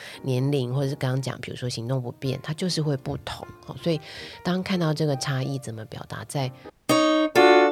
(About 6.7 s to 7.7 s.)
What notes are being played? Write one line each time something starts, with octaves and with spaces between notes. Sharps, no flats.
D#4 C#5
D4 F4 F#4 A4